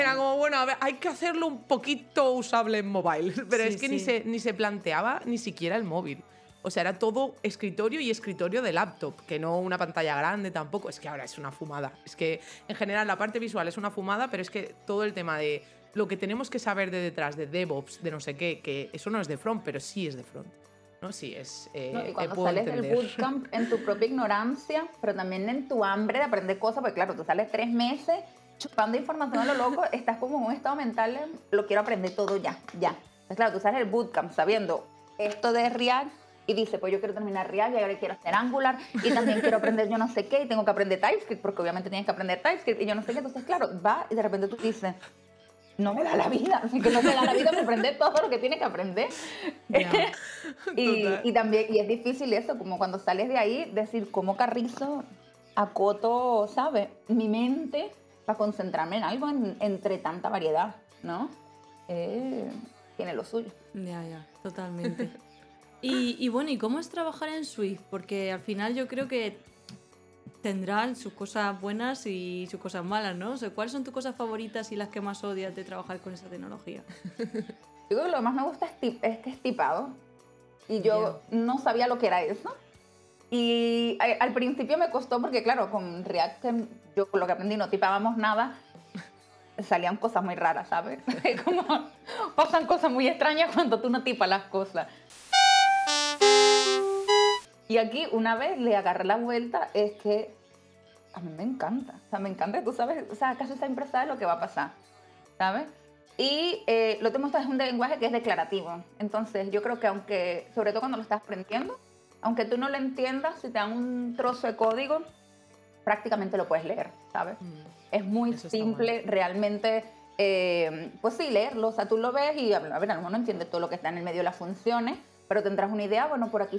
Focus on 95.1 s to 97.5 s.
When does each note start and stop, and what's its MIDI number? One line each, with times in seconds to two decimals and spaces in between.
95.33 95.66 78
95.33 95.95 79
95.87 96.12 62
96.21 96.79 60
96.21 96.59 68
96.65 97.02 67
97.08 97.31 68
97.08 97.36 83